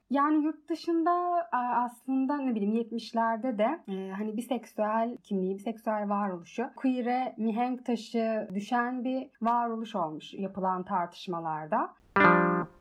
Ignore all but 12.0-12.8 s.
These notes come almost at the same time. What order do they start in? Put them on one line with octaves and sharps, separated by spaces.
G3 D4 F3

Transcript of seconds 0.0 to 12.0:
Yani yurt dışında aslında ne bileyim 70'lerde de e, hani biseksüel kimliği, biseksüel varoluşu queer'e mihenk taşı düşen bir varoluş olmuş yapılan tartışmalarda.